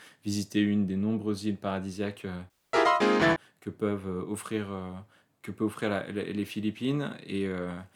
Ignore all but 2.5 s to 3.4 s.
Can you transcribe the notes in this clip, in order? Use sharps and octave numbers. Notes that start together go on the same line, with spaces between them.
E4 F4 G4 G#4 A#4 E5
D#5 F5 B5 C6 D#6 E6
G#3 A#3 C4 D#4 F4 G#4
C#2 G2 D3 E3 E4 A6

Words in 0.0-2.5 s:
visiter une des nombreuses îles paradisiaques